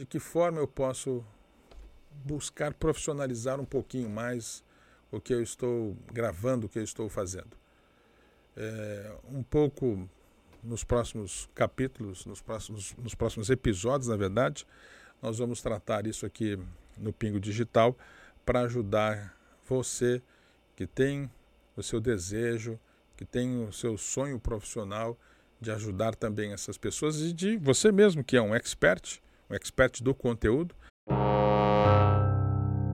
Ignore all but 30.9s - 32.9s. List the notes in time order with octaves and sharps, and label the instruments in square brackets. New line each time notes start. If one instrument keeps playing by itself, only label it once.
[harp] C2 [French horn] G#2
[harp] G2 C4 E6